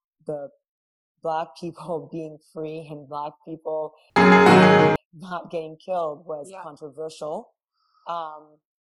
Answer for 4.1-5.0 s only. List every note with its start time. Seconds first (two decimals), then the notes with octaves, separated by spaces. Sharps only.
4.16 F#2 F#3 G#4
4.32 G#4
4.46 G#2 D#3 F#3 F#4
4.62 G#4
4.79 D#3